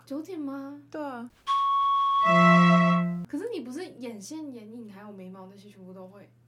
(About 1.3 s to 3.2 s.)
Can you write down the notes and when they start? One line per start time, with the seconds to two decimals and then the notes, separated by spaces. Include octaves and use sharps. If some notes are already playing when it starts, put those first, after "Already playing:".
1.47 C#6
2.25 F3 E5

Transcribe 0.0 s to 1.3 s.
九点吗？对啊。